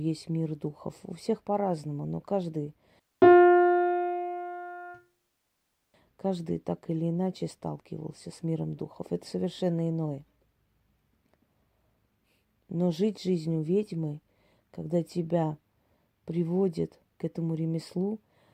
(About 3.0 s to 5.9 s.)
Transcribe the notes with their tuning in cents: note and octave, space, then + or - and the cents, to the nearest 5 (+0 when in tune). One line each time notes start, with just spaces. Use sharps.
F4 +20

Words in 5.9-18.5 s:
каждый так или иначе сталкивался с миром духов. Это совершенно иное– но жить жизнью ведьмы, когда тебя приводят к этому ремеслу,